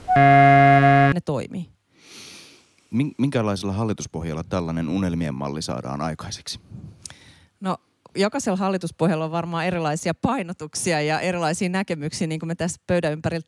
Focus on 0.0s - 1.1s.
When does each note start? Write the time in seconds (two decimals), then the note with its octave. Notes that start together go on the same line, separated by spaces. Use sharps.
0.08 F#5
0.16 C#3 F5
0.82 F5